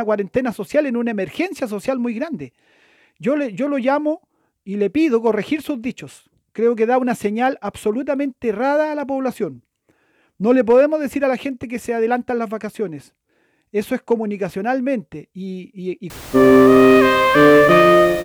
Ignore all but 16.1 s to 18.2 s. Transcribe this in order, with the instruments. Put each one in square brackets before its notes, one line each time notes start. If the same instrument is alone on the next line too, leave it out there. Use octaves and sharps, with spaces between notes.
[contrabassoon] C3 [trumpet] D5
[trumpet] D#5
C5
[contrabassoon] D3 [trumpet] D5
[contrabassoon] F3 [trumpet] D#5